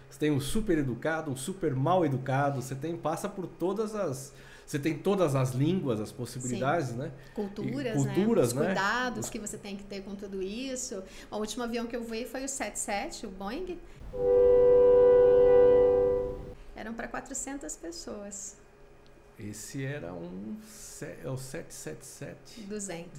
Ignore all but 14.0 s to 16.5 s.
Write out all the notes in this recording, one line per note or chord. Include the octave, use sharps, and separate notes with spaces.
D2 C3 G4 B4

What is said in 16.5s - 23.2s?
Eram para 400 pessoas. Esse era um é o 777 200.